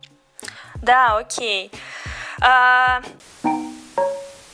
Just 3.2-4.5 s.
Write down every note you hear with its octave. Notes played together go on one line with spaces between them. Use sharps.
B3 D#4 G5 A#5 D7
C#5 A#5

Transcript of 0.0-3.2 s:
Да, окей. А,